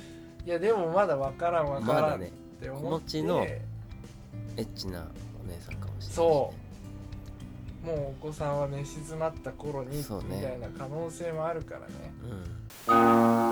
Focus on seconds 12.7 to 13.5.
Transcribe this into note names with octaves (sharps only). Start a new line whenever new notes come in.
A#2 C#4 G5 D#6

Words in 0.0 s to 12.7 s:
いやでもまだ分からん分からんっまだねて思って、ちのエッチなお姉さんかもしれないそもうお子さんは寝静まった頃に、そうね。みたいな可能性もあるからね。